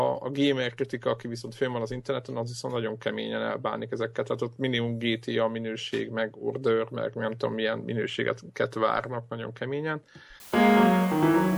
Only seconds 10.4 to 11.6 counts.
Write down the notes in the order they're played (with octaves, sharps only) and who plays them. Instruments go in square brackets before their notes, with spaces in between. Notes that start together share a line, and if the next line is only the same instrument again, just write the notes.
[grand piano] G#3 [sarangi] A#3
[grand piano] F#3
D#3
E3
F#3